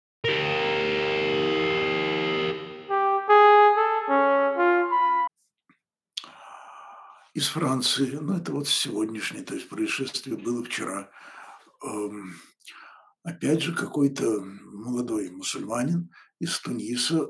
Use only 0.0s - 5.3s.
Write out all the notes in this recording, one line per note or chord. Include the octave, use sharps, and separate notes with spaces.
G4 A#4
G4
G#4
A4
C#4
F4
B5